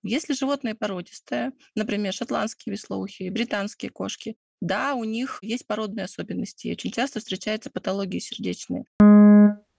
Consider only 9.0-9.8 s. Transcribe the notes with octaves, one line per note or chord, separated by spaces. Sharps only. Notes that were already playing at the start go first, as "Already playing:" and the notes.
Already playing: G#3